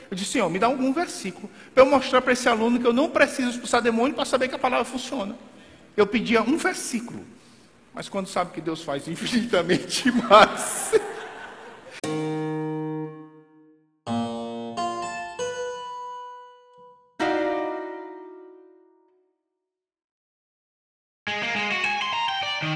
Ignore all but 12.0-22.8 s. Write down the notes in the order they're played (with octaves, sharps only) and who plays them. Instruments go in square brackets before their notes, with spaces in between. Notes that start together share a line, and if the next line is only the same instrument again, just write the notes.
[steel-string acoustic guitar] D#3
[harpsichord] A#2
F4
A5
B4
[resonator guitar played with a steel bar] D#4 E4 F#4 D5 D#5 F5
[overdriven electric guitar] G#3
A#3
G#3
F#4
G#5
C6
A#5
G5
D5
D#3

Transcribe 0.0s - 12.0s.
Eu disse, Senhor, me dá algum versículo para eu mostrar para esse aluno que eu não preciso expulsar demônio para saber que a palavra funciona. Eu pedia um versículo. Mas quando sabe que Deus faz infinitamente mais.